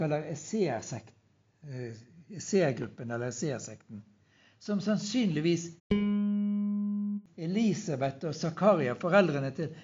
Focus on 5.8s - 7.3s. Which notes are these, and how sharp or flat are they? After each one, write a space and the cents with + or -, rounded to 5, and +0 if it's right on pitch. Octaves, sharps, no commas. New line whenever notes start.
G#3 -20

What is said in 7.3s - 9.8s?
Elisabeth og Zakaria, foreldrene til